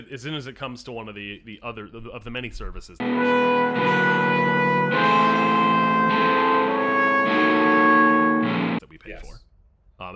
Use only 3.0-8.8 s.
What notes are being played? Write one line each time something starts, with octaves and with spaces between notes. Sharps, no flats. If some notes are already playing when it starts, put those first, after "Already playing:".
Already playing: B2 G#3 B3
B4
D3 F#3 A#3 B4
E3 A3 C4 E4 G#4 C5
G#3 C4 E4 A4
C#5
A#3 D#4 F#4 A4
A#2 F3 G#3 C#4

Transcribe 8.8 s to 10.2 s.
that we pay Yes. for, um,